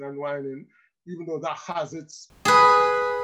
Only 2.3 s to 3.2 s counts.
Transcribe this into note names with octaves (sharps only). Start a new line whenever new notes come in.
G#4 B4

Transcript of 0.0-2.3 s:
and wining, even though that has its